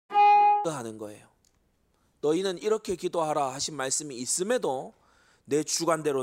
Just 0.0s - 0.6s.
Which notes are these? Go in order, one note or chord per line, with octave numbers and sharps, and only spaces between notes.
G#4